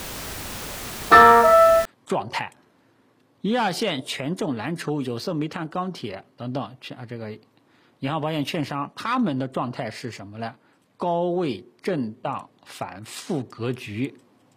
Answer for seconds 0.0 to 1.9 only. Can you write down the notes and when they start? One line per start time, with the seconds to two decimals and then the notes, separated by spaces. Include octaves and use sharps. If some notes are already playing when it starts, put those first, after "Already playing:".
1.12 A#3 D6 E6 A6
1.44 E5